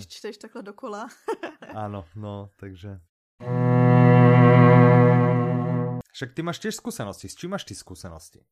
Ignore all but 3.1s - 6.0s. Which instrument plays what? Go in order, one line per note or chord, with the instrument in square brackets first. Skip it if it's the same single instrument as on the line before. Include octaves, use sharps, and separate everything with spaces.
[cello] B2 E3